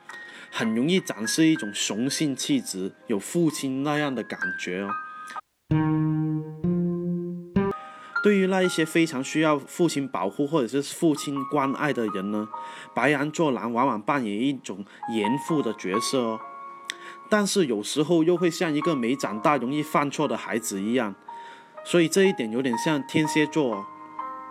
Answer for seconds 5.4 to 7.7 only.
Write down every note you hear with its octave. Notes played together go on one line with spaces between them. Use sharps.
D#3
F3
G3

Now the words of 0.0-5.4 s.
很容易展示一种雄性气质，有父亲那样的感觉哦。